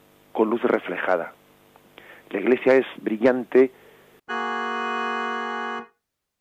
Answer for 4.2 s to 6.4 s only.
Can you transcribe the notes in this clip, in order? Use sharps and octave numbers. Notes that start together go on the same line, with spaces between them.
A#3 F#4 G#4 G#5 F#6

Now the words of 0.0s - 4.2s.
con luz reflejada. La iglesia es brillante